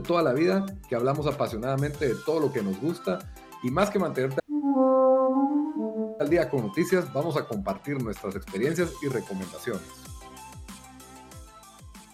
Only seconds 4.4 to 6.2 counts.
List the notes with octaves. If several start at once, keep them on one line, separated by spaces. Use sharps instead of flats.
D4
C#4
C4
C#4
D4
D#4
A3
A3